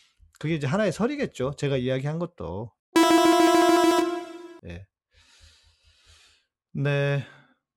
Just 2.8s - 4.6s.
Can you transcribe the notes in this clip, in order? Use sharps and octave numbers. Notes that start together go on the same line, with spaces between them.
E4 F4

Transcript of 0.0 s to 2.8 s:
그게 이제 하나의 설이겠죠. 제가 이야기한 것도.